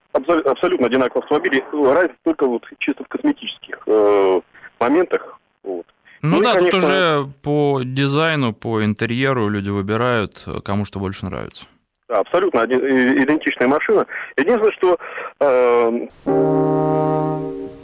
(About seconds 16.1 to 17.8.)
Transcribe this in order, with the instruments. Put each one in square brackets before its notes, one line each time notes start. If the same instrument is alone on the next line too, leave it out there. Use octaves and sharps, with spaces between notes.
[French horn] D#3 [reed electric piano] C#4 G4